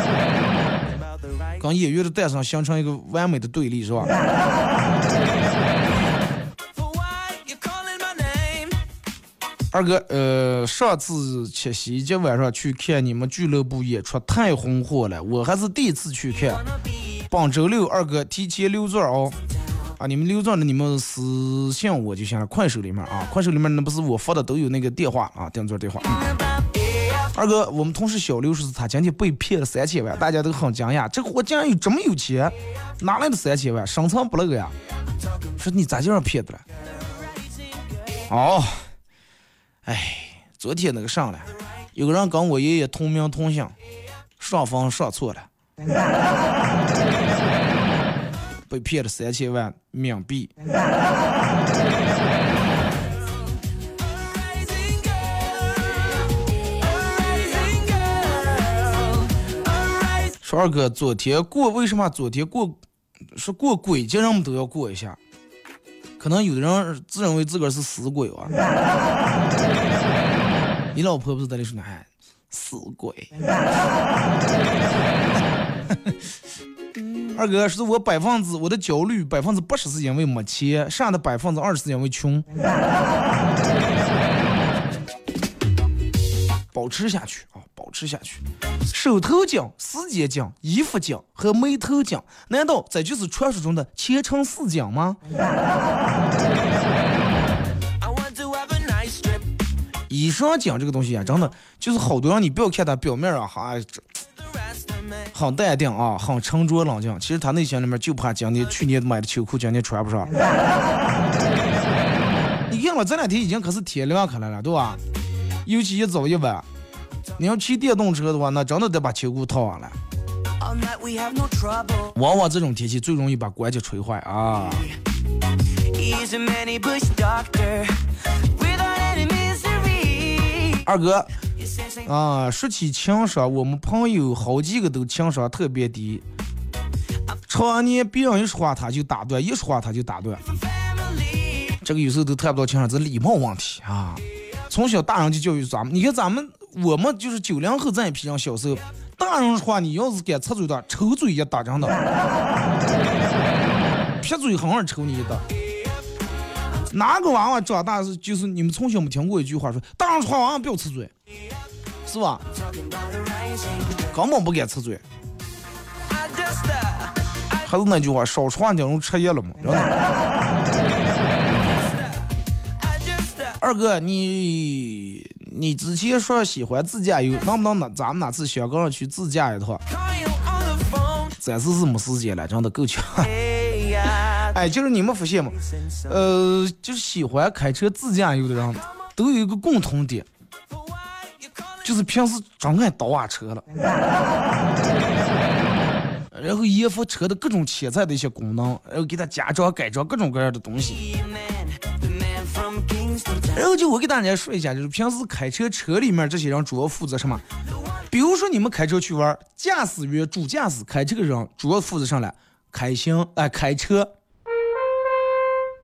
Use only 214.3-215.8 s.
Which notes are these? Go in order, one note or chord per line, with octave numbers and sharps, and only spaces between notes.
A#4
C5
C5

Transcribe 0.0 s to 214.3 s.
跟演员的诞生形成一个完美的对立，是吧？二哥，呃，上次七夕节晚上去看你们俱乐部演出，太红火了，我还是第一次去看。本周六，二哥提前留座哦。啊，你们留座的你们私信我就行了，快手里面啊，快手里面那不是我发的都有那个电话啊，订座电话。二哥，我们同事小刘说是他今天被骗了三千万，大家都很惊讶。这货竟然有这么有钱，哪来的三千万？深藏不露呀！说你咋这样骗的了？哦，哎，昨天那个上了，有个人跟我爷爷同名同姓，双方上错了，被骗了三千万冥币。说二哥，昨天过为什么昨天过说过鬼节，人们都要过一下？可能有的人自认为自个儿是死鬼啊。你老婆不是在里说呢？死鬼。二哥，是我百分之我的焦虑百分之八十是因为没钱，剩下的百分之二十是因为穷。保持下去啊，保持下去。手头紧、时间紧、衣服紧和眉头紧，难道这就是传说中的前程似锦吗？衣裳紧这个东西啊，真的就是好多人，你不要看他表面啊，哈，很淡定啊，很沉着冷静，其实他内心里面就怕今年去年买的秋裤今年穿不上。你看我这两天已经可是天亮开来了，对吧？尤其一早一晚，你要骑电动车的话，那真的得把秋裤套上了。往往这种天气最容易把关节吹坏啊。二哥啊，说起情商，我们朋友好几个都情商特别低，常年别人一说话他就打断，一说话他就打断。这个有时候都谈不到情商，这礼貌问题啊。从小大人就教育咱们，你看咱们我们就是九零后这一批人，小时候大人说话，你要是敢插嘴的，抽嘴一打，真的，撇嘴狠狠抽你一打。哪个娃娃长大是就是你们从小没听过一句话说，大人说话娃娃不要插嘴，是吧？根本不敢插嘴。还是那句话，少说话就容易吃噎了嘛，真的。二哥，你你之前说喜欢自驾游，能不能哪咱们哪次香港去自驾一趟？暂时是没时间了，真的够呛。哎，就是你们发现吗？呃，就是喜欢开车自驾游的人，都有一个共同点，就是平时真爱倒啊车了，然后研发车的各种潜在的一些功能，然后给它加装改装各种各样的东西。然后就我给大家说一下，就是平时开车车里面这些人主要负责什么？比如说你们开车去玩，驾驶员、主驾驶开这个人主要负责上来开行哎，开车